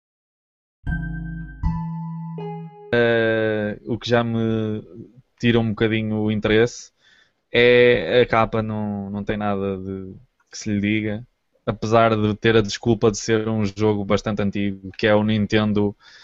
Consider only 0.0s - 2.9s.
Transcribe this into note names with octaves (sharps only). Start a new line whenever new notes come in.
G#1 C#3 E3 G6
E3 A5 B5
G#4 G#5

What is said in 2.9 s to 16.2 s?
o que já me tira um bocadinho o interesse é a capa não, não tem nada de que se lhe diga, apesar de ter a desculpa de ser um jogo bastante antigo, que é o Nintendo